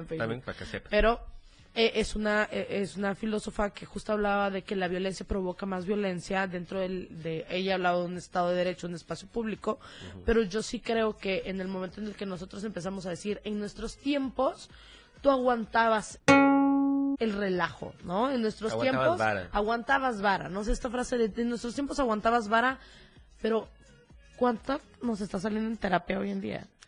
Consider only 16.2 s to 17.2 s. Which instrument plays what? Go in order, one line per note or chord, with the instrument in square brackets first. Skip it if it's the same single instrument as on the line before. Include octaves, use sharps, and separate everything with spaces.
[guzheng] C#4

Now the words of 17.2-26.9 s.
el relajo, ¿no? En nuestros Aguantabas tiempos vara. aguantabas vara, no sé esta frase de en nuestros tiempos aguantabas vara, pero ¿cuánto nos está saliendo en terapia hoy en día?